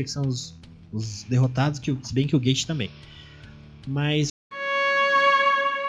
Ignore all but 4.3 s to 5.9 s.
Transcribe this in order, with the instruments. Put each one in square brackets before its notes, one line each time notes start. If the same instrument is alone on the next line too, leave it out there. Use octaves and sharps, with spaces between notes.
[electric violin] C#5